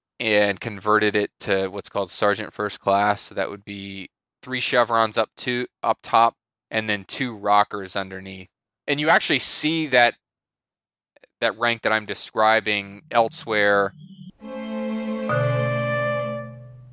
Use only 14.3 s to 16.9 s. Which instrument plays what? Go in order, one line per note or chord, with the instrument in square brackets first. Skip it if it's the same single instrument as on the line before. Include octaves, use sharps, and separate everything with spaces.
[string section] A3 C#4 C5
[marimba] B2 D3 [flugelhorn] D5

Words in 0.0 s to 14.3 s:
and converted it to what's called Sergeant First Class. So that would be three chevrons up to up top and then two rockers underneath. And you actually see that that rank that I'm describing elsewhere